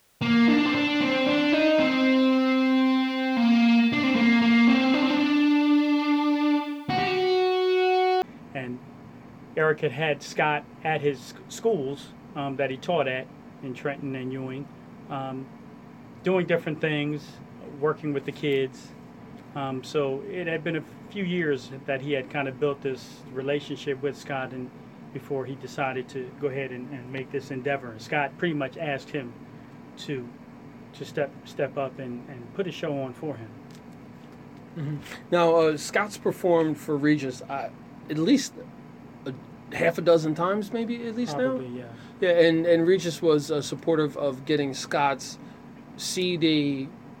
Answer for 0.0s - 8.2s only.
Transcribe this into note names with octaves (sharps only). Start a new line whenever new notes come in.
A#3
D4
C4
D4
C4
D4
D#4
C4
A#3
D4
C4
A#3
A#3
C4
D4
C4
D4
F#4
G4
F#4